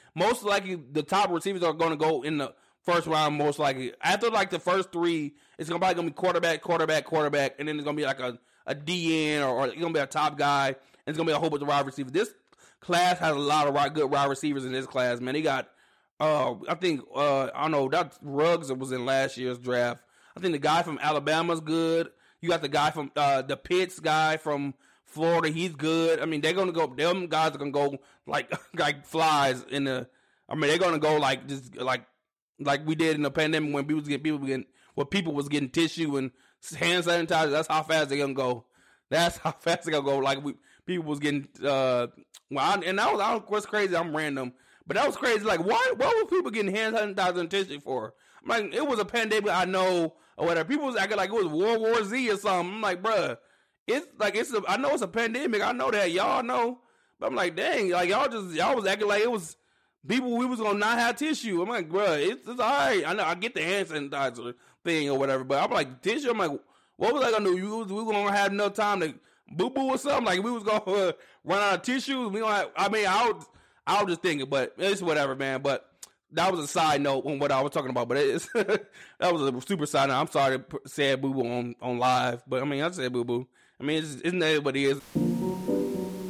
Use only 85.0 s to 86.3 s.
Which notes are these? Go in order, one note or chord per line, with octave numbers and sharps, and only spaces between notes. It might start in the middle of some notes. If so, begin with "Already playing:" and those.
D3 F3 A#3
F#3
B3 D4 G4
F#3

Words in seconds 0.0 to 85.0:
Most likely the top receivers are going to go in the first round. Most likely after like the first three, it's gonna probably gonna be quarterback, quarterback, quarterback, and then it's gonna be like a a DN or, or gonna be a top guy, and it's gonna be a whole bunch of wide receivers. This class has a lot of good wide receivers in this class. Man, they got. Uh, I think uh, I don't know that Ruggs was in last year's draft. I think the guy from Alabama's good. You got the guy from uh, the Pitts guy from Florida, he's good. I mean, they're gonna go. Them guys are gonna go like like flies in the. I mean, they're gonna go like just like like we did in the pandemic when people was getting people getting when people was getting tissue and hand sanitizer. That's how fast they're gonna go. That's how fast they're gonna go. Like we people was getting uh well, I, and that was I was crazy. I'm random, but that was crazy. Like what what were people getting hand sanitizer and tissue for? I'm like it was a pandemic. I know or whatever. People was acting like it was World War Z or something. I'm like, bruh, it's like it's a, I know it's a pandemic. I know that y'all know, but I'm like, dang, like y'all just y'all was acting like it was people we was gonna not have tissue. I'm like, bruh, it's, it's all right. I know I get the hand sanitizer thing or whatever, but I'm like tissue. I'm like, what was I gonna do? You we gonna have enough time to boo boo or something? Like we was gonna uh, run out of tissues. We gonna. Have, I mean, I I was just thinking, but it's whatever, man. But that was a side note on what I was talking about. But it's that was a super side note. I'm sorry to say boo boo on on live, but I mean I said boo boo. I mean, it's, isn't that what it is?